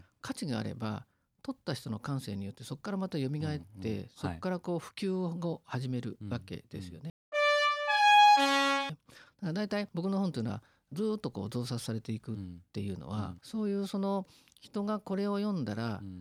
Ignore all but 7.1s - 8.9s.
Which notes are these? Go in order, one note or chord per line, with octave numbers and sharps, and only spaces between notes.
D5
G#5
C#4